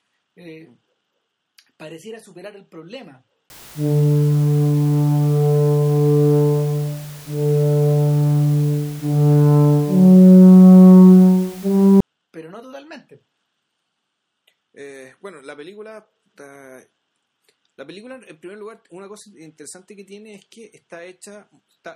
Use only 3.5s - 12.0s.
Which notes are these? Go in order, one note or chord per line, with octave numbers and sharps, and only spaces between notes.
D3
D3
D3
F#3
G3